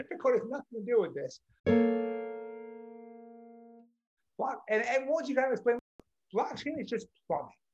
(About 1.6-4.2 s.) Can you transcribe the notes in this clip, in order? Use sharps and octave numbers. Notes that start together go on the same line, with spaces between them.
A#3 A4 C#5